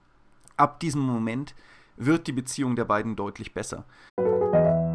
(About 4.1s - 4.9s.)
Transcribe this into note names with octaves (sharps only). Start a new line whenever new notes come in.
F#3 B4
A4
B4
G#4
E2 D#5
E5